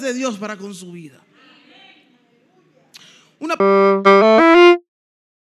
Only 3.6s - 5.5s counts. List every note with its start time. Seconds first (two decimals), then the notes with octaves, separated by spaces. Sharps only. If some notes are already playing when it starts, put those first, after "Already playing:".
Already playing: G3
4.05 G3
4.22 A3
4.39 E4
4.55 F4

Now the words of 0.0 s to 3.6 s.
de Dios para con su vida. Una